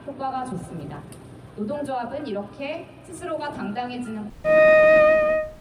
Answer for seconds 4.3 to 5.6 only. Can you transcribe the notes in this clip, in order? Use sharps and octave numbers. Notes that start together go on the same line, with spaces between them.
D#5